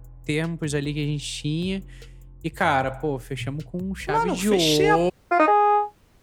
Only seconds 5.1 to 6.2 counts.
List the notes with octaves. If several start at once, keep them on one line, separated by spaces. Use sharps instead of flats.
F4
D#4
G#4